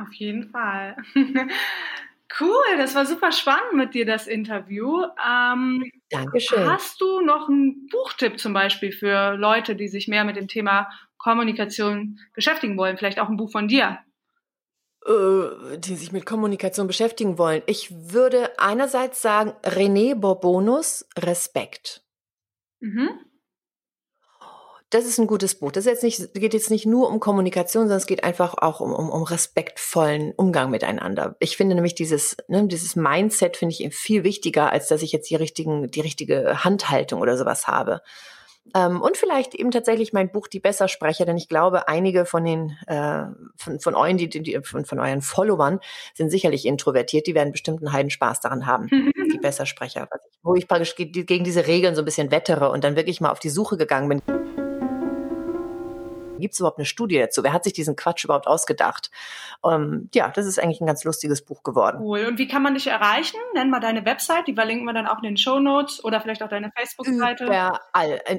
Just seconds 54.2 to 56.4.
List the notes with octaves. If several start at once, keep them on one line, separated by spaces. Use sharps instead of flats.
C#4
E4
C#4
C4
E4
C#4
E4
E4
F4